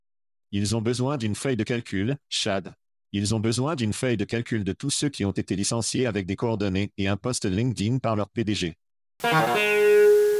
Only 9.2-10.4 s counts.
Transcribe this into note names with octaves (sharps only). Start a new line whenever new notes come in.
A#3
D#3
A2
A#2
G#3